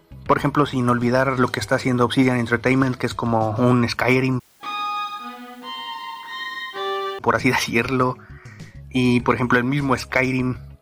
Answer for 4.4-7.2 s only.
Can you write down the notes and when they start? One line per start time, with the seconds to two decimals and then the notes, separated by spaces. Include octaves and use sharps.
4.61 G#5 D#6
5.22 B3
5.63 A#5 C6
6.26 C6 A#6
6.74 G4 D5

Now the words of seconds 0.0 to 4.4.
por ejemplo, sin olvidar lo que está haciendo Obsidian Entertainment, que es como un Skyrim,